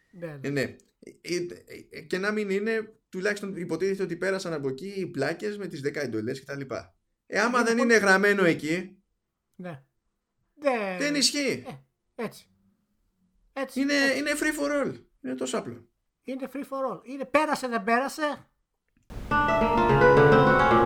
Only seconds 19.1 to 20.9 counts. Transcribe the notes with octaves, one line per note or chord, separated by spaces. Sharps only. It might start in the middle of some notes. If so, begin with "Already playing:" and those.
D4
E5
A#3
F4
C#3
B4
D3
C4
F#4
C#4
A#2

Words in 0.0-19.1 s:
Ναι, ναι. ναι. Και να μην είναι, τουλάχιστον υποτίθεται ότι πέρασαν από εκεί οι πλάκες με τις 10 εντολές κτλ. Ε, άμα δεν είναι γραμμένο εκεί. Ναι. Δεν ισχύει. Ε, έτσι. έτσι. Είναι, είναι free for all. Είναι τόσο απλό. Είναι free for all. Είναι πέρασε, δεν πέρασε.